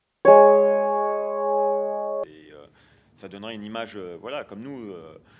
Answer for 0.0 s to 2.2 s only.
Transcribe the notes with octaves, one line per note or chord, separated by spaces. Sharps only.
G#3 C#5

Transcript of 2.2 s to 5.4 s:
Et euh, ça donnerait une image, euh, voilà, comme nous, euh,